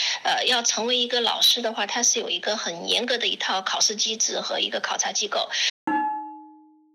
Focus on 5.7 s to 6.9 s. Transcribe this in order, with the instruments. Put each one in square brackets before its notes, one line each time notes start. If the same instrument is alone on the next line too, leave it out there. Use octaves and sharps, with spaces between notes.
[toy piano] D#4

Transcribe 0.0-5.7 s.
呃，要成为一个老师的话，他是有一个很严格的一套考试机制和一个考察机构，